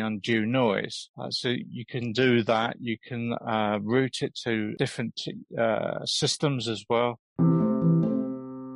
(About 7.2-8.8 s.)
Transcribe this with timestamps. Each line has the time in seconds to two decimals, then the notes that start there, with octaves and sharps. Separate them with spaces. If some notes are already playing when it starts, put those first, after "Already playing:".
7.39 C3 E3
7.60 A3 C4
7.81 E3
8.02 A3 C4